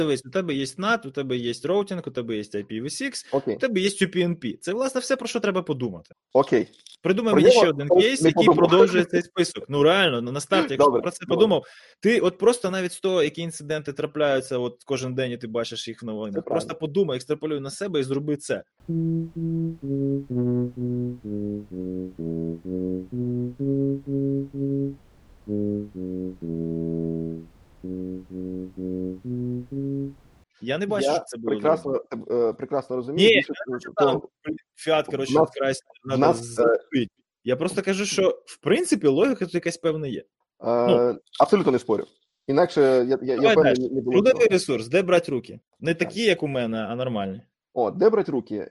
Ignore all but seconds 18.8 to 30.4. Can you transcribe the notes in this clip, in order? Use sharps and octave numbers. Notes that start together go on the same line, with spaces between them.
E3
E3
C#3
B2
B2
G#2
F#2
E2
F#2
B2
C#3
C#3
C#3
G#2
F#2
E2
F#2
F#2
F#2
B2
C#3